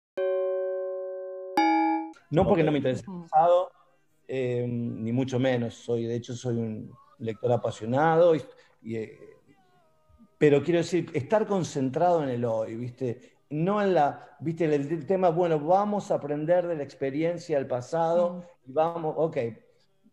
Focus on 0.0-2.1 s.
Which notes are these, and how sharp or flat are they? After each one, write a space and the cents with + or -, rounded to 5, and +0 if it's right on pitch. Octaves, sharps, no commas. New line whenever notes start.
F#4 +35 C#5 +10
E4 -45 G#5 +0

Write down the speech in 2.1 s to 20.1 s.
No porque no me interese el pasado, eh, ni mucho menos. Soy, de hecho, soy un lector apasionado, y, y, eh, pero quiero decir, estar concentrado en el hoy, ¿viste? No en la, ¿viste? El, el tema, bueno, vamos a aprender de la experiencia del pasado y vamos, ok,